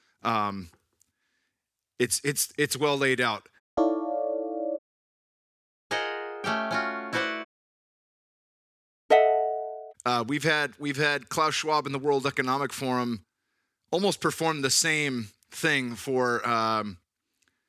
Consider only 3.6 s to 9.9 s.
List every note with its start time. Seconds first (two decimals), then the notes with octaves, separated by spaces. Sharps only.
3.77 D#4 E4 A4 C#5 D5 F5
5.91 F4 G#4 A#4 C5 D#5 F#5
6.44 A3 C#4 G4 G5
6.71 C#4 F4 F#4
7.13 E4 F#4 B4 C5 D5 F#5
9.10 A4 D#5 E5 F#5